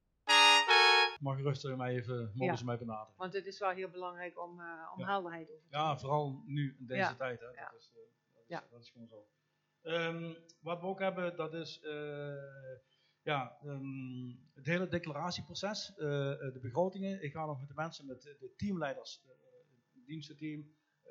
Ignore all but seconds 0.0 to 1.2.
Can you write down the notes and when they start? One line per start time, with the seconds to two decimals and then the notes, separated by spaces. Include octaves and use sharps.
0.28 D4 G#4 G#5 A#5
0.68 F#4 A4 A#4 G#5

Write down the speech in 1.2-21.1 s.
mag rustig mij even, mogen ze mij benaderen. Want het is wel heel belangrijk om, om Ja. helderheid over te Ja, vooral nu in deze tijd. Hè. Ja. Dat, is, dat, is, Ja. dat is gewoon zo. Ehm, wat we ook hebben, dat is ja, ehm, het hele declaratieproces, de begrotingen. Ik ga nog met de mensen, met de, de teamleiders, het dienstenteam,